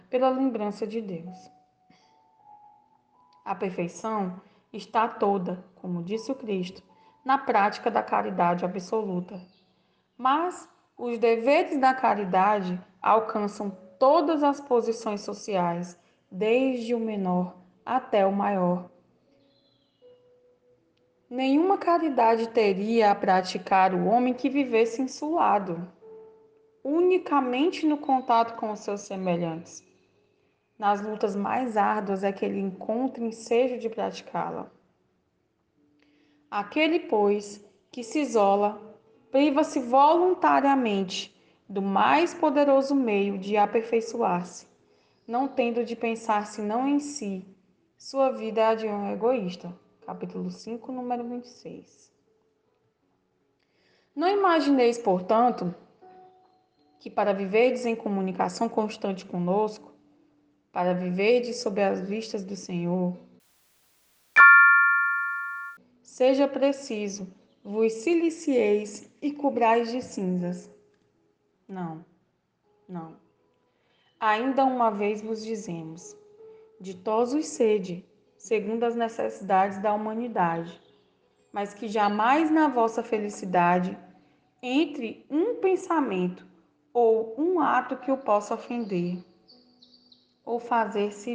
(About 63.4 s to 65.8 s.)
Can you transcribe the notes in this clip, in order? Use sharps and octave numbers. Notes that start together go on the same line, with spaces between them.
C#6 F6 A6 D7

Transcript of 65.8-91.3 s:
seja preciso vos silicieis e cobrais de cinzas. Não, não. Ainda uma vez vos dizemos: ditosos sede, segundo as necessidades da humanidade, mas que jamais na vossa felicidade entre um pensamento ou um ato que o possa ofender, ou fazer-se